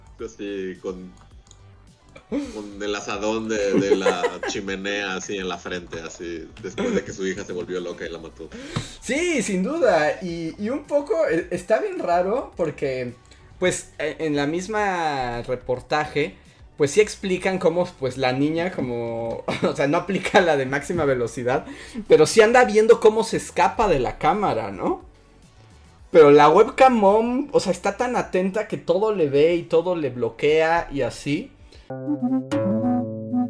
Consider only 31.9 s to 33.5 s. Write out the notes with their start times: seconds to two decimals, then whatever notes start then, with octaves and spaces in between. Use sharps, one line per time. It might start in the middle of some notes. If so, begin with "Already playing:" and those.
Already playing: C3
32.07 D4
32.21 B3
32.29 C4
32.51 A2 D4
32.64 G3
32.72 A3
32.81 B3
33.31 B3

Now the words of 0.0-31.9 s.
así con, con el asadón de, de la chimenea así en la frente, así, después de que su hija se volvió loca y la mató. Sí, sin duda. Y, y un poco eh, está bien raro porque, pues, eh, en la misma reportaje, pues sí explican cómo, pues, la niña como, o sea, no aplica la de máxima velocidad, pero sí anda viendo cómo se escapa de la cámara, ¿no? Pero la webcam mom, o sea, está tan atenta que todo le ve y todo le bloquea y así.